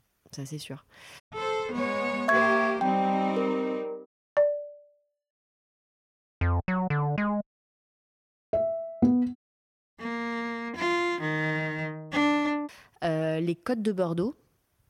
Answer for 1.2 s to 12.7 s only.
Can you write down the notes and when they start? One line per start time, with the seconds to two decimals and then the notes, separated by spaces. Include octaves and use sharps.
1.35 A4 C5
1.73 G#3 B3 C#5
2.28 A#3 G4 C5 E5 C#6 G#6
2.81 G3 C4 D#4 G5
3.36 A#4
4.37 D5
6.41 F2
6.68 F#3
6.90 D3
7.18 G#3
8.53 E5
9.02 B3
10.00 A#3
10.76 F4
11.21 D#3
12.13 D4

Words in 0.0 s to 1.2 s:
Ça, c'est sûr.